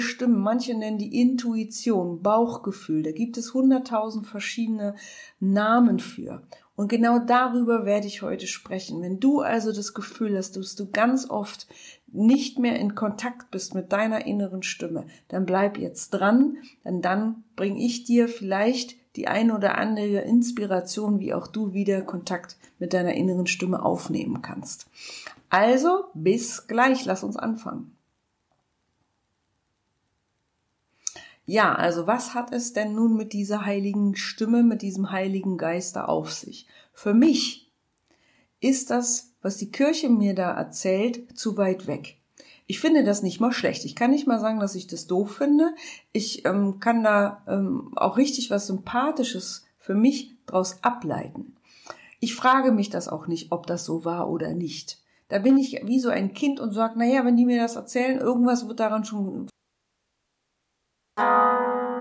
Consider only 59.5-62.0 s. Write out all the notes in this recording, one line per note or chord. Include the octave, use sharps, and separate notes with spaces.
G#3 A#3 B3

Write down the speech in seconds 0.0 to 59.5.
Stimme, manche nennen die Intuition, Bauchgefühl, da gibt es hunderttausend verschiedene Namen für. Und genau darüber werde ich heute sprechen. Wenn du also das Gefühl hast, dass du ganz oft nicht mehr in Kontakt bist mit deiner inneren Stimme, dann bleib jetzt dran, denn dann bringe ich dir vielleicht die eine oder andere Inspiration, wie auch du wieder Kontakt mit deiner inneren Stimme aufnehmen kannst. Also, bis gleich, lass uns anfangen. Ja, also was hat es denn nun mit dieser heiligen Stimme, mit diesem heiligen Geister auf sich? Für mich ist das, was die Kirche mir da erzählt, zu weit weg. Ich finde das nicht mal schlecht. Ich kann nicht mal sagen, dass ich das doof finde. Ich ähm, kann da ähm, auch richtig was Sympathisches für mich draus ableiten. Ich frage mich das auch nicht, ob das so war oder nicht. Da bin ich wie so ein Kind und sage, naja, wenn die mir das erzählen, irgendwas wird daran schon